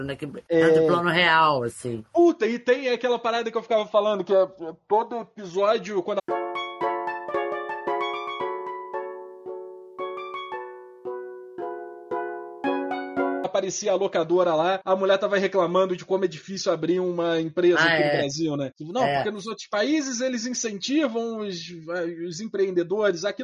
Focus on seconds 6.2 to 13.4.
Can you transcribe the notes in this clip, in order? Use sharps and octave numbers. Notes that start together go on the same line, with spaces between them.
F4 A4 C#5
C#6
F4 A4 C#5 B5
A5
D5
F4 G#4 C#5
D5
A5
F4 G#4 C#5 B5
C#6
D6
C#6
F#4 A4 C#5 B5
B5
F#4 A4 C#5 A5
F#4 A4 C#5
F#4 A4 C#5 C#6
D6
C#6
F#4 B4 A5
F#4 B4
F4 G#4 B4
F4 G#4 B4
C#4 F#4 B4 G#5
F#5
C#4 F#4 B4 F5